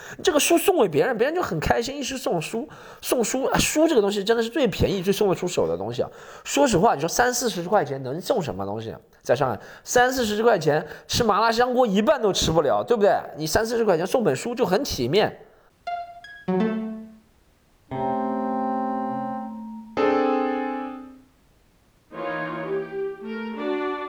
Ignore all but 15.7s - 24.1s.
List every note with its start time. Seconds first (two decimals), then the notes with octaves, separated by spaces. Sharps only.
15.87 F5
16.24 G#6
16.48 F#3
16.60 A3
17.91 C3 A3 C4 C#4 A#5
19.97 C4 D4 G#4 A4 G#5
22.14 E3 A#3 D#4 F4 C#5
22.65 G4
23.21 A3 A#4
23.56 D4 F#4 D5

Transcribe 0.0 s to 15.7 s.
这个书送给别人，别人就很开心。一是送书，送书啊，书这个东西真的是最便宜、最送得出手的东西啊。说实话，你说三四十块钱能送什么东西？在上海，三四十块钱吃麻辣香锅一半都吃不了，对不对？你三四十块钱送本书就很体面，